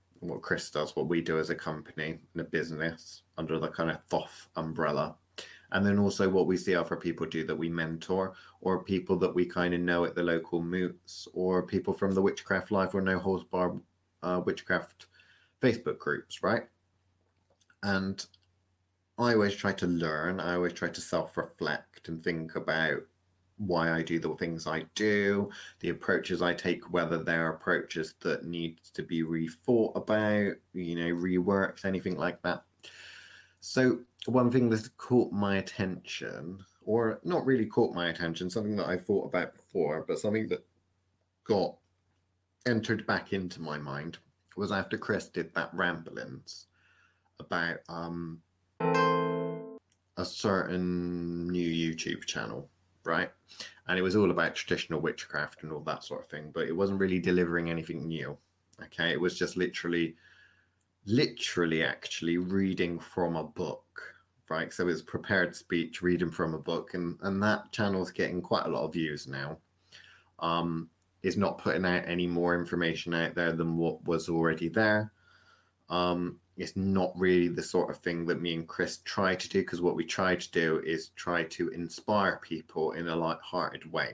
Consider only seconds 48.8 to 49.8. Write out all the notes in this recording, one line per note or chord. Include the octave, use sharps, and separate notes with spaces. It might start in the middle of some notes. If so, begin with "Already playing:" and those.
Already playing: E3 A3 C4 A#4
C5